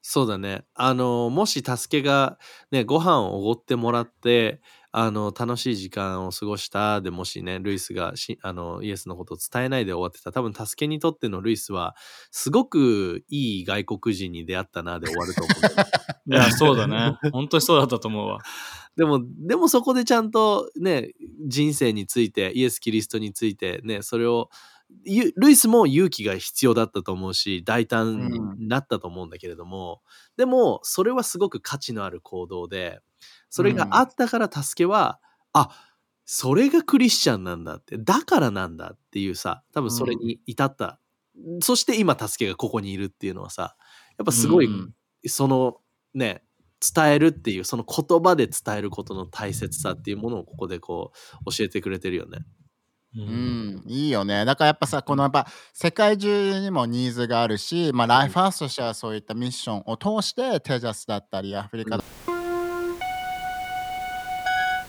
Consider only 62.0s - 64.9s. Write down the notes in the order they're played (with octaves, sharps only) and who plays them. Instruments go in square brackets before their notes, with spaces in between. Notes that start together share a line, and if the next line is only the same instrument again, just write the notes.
[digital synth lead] F4
F#5
[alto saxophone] F#5 [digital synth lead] G#6